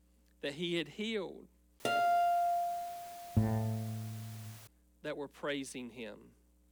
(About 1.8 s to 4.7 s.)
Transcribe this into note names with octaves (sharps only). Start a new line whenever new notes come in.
F5
A2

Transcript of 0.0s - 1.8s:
that he had healed,